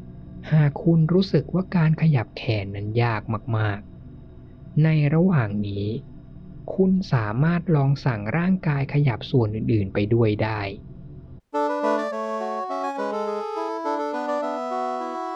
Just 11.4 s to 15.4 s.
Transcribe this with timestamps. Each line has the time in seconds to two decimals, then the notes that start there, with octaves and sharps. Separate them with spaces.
11.54 D4 A4
11.69 B4
11.83 A3 B4
11.98 D5
12.11 A3 C#5
12.40 F#4
12.69 C#4 E5
12.83 G#5
12.98 G#3 B4
13.12 A4
13.26 G#4
13.56 E4
13.85 D4 A4
13.99 A4
14.13 B3 B4
14.28 D5
14.42 B3 E5
14.71 F#4
15.00 E4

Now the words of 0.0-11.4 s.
หากคุณรู้สึกว่าการขยับแขนนั้นยากมากๆ ในระหว่างนี้คุณสามารถลองสั่งร่างกายขยับส่วนอื่นๆ ไปด้วยได้